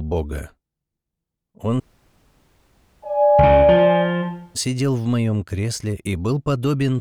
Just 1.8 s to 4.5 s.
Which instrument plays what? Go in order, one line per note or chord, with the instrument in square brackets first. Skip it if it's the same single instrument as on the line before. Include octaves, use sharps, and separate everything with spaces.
[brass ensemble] D5 G#5
[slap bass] C#2 C#3
F3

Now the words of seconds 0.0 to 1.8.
Бога. Он